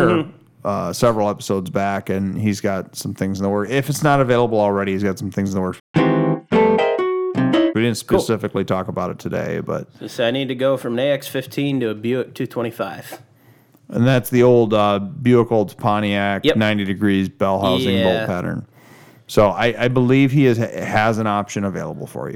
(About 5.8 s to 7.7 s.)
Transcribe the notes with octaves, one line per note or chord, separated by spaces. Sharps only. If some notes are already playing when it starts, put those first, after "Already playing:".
D#3 E3 G#3 C4 F#4 G4
F2 G3 A3 B3 A4
G#4 A#4 C5 D#5 E5 G5
F#4
B1 C3
D#4 E4 C#5 D#5